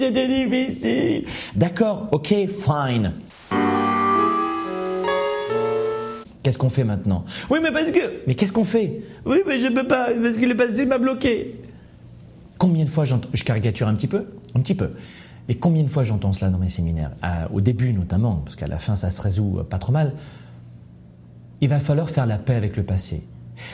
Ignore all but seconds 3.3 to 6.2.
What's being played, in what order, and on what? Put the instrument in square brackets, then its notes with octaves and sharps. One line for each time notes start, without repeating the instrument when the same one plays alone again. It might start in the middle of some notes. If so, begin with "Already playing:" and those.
[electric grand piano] G2 A#3 D4 [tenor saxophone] F#4
[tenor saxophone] G4
[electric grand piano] E4 G#4
[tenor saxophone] F#3
[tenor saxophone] G#4 [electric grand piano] C#5 A#5
[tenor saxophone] A#2 [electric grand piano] A4